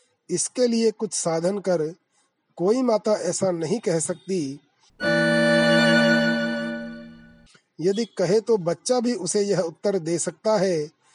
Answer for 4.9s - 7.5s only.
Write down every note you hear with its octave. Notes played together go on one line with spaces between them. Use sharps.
E3 A#3 D5 F#6